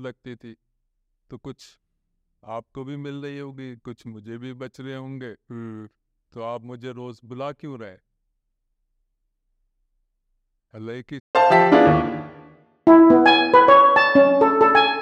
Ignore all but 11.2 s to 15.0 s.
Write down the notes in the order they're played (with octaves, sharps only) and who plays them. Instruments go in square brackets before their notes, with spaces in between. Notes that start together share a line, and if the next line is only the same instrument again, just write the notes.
[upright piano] C5 F5 A5
F3 G4 E5 A5 B6
B3 D4 E4 F4 G#4
D#2
[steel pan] E4
B3
G#5
B4
C#5
A5
C#4
A4
A4
G#5